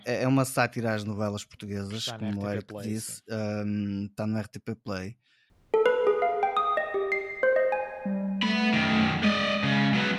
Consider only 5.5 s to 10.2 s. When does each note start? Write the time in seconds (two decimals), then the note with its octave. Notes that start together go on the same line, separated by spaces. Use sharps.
5.74 A4
5.86 B4
6.07 G#4
6.22 F5
6.43 G5
6.57 D#6
6.77 D#5
6.94 G4
7.12 C7
7.43 C5
7.56 D#5
7.72 G#5
8.05 G3
8.42 A3 B3 B5
8.74 F#2 D#3
9.23 G#3 D5 D#5
9.63 C#3
9.94 F#3 B3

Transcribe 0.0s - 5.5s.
é uma sátira às novelas portuguesas, Está como o Eric Play, disse, um, está no RTP Play,